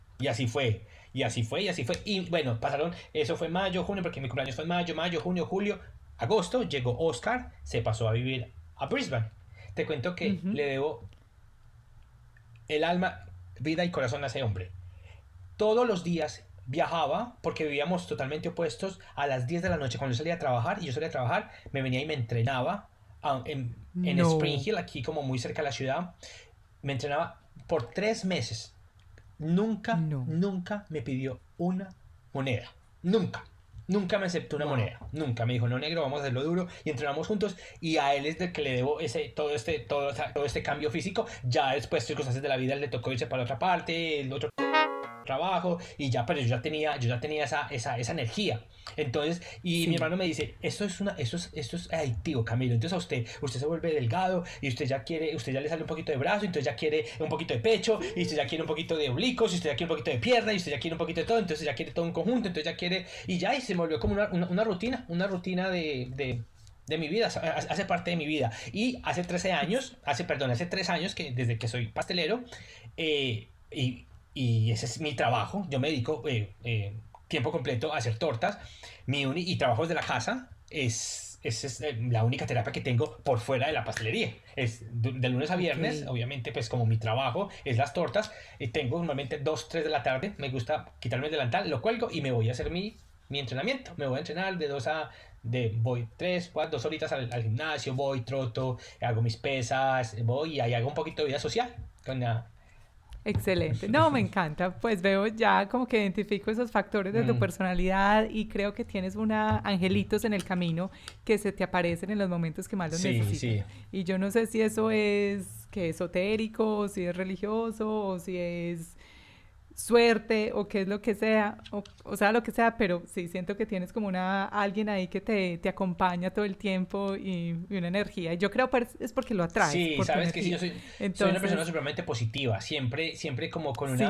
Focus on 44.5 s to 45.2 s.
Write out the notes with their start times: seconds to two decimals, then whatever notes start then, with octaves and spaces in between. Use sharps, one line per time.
44.58 C#4 G#4 B4
44.73 D#4
45.03 A#2